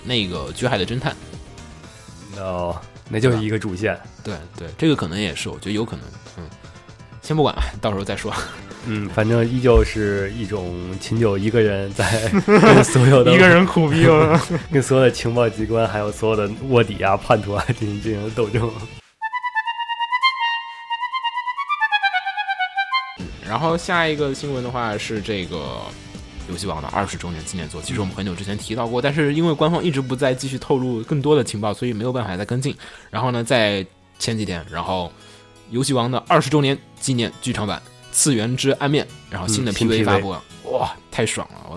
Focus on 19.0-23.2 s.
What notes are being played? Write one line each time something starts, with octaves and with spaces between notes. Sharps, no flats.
A5
B5
B5
A5
A#5
A#5
A#5
A#5
B5
C6
A#5
A#5
B5
C6
A#5
B5
B5
C#6
D6
A5
G#5
G5
F#5
G5
G#5
G5
F#5
G5
C6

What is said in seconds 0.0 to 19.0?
那个《绝海的侦探》。哦，那就是一个主线。对对，这个可能也是，我觉得有可能。嗯，先不管，到时候再说。嗯，反正依旧是一种秦九一个人在跟所有的 一个人苦逼了。跟所有的情报机关，还有所有的卧底啊、叛徒啊进行进行斗争。